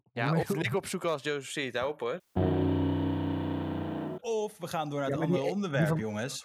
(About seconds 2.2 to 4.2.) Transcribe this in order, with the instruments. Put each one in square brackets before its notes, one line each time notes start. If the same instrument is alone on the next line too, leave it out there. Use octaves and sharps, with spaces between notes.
[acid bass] F#2 [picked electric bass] D#3 F#3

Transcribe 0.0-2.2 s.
Ja, of ik opzoeken als Joseph Seed. Hou op hoor.